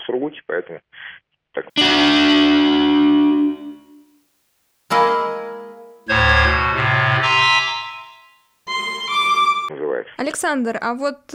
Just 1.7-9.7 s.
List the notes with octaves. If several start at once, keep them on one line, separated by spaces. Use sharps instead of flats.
D4 F#4
G#3 A#3 E4 G#4 D#5
D2 A2 C5 C#5 G#6
B2
A2 C3
E5 G#5 A#5 C6 D6 E6
C6
D6